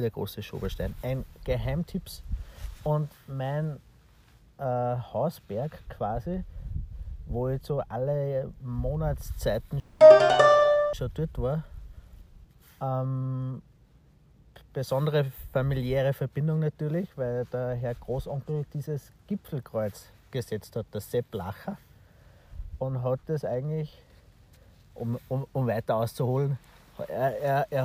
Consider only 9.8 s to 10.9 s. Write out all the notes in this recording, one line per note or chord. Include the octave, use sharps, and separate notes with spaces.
D#4
G4
F4
F#5
D5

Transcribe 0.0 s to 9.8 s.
der große Schoberstein. Ein Geheimtipps. Und mein äh, Hausberg quasi, wo ich so alle Monatszeiten